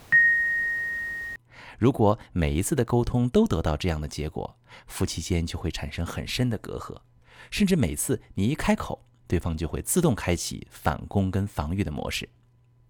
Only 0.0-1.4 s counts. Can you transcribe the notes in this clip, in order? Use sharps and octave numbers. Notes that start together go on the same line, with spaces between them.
A#6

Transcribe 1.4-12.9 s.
如果每一次的沟通都得到这样的结果，夫妻间就会产生很深的隔阂，甚至每次你一开口，对方就会自动开启反攻跟防御的模式。